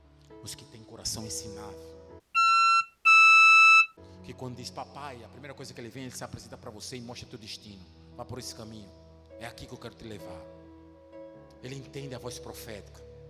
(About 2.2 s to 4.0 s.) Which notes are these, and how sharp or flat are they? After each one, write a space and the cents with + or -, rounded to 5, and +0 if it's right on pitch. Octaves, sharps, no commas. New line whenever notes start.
E6 +40
E6 -5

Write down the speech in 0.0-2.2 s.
Os que têm coração ensinável.